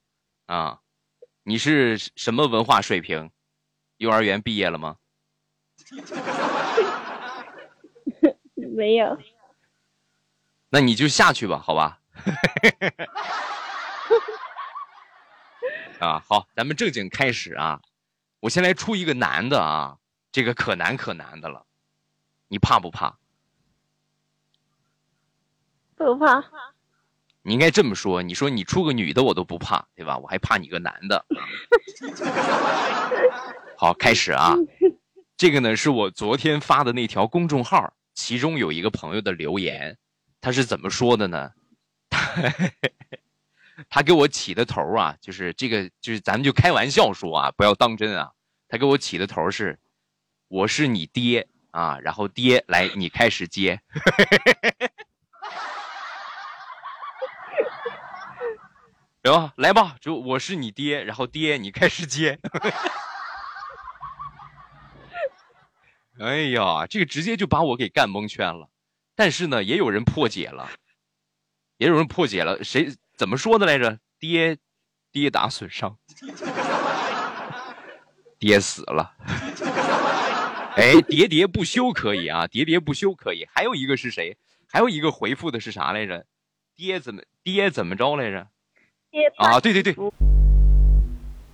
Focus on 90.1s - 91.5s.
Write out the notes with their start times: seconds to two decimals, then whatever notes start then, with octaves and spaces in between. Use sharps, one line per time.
90.20 G1